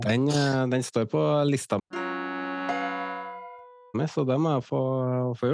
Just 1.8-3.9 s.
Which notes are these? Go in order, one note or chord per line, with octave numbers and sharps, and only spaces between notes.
F#3 C#4 F4 A#4
B4 F5